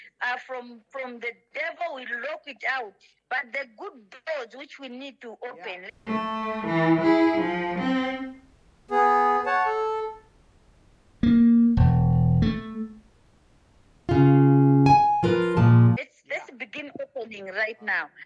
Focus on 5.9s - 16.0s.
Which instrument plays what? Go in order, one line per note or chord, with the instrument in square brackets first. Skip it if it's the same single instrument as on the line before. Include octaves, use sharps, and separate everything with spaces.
[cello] A3
E3
E4 G#4
F3
C4
[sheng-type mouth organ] B3 G#4
C#5 F#5 A5
A4
[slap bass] A#3
E1
A3
[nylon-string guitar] C#3 F4
G#5
F3 F4 A#4 B4
A#2 F3 G#3 A5